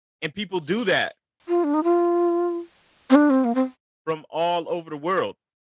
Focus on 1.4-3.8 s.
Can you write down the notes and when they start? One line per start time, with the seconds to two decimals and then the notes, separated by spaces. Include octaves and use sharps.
1.48 F4
1.64 D4
1.74 D#4
1.83 F4
3.10 C4
3.15 D4
3.30 C4
3.44 A#3
3.55 C4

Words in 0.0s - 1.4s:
And people do that